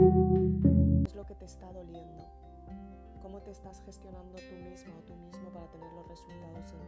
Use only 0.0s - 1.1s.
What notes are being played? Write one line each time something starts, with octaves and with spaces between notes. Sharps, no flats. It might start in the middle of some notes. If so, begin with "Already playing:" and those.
Already playing: E2 C3 E3 G3 F#4
E2 C3 E3 G#3 C#4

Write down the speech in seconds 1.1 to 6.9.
es lo que te está doliendo? ¿Cómo te estás gestionando tú misma o tú mismo para tener los resultados en